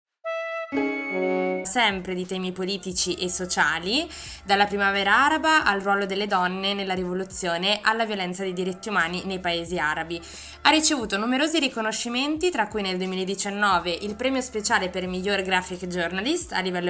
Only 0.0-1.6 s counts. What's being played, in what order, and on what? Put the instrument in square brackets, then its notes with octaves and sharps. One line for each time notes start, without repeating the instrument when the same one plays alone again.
[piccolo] E5
[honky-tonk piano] C#4 D#4 G#4 [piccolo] C#7
[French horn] F#3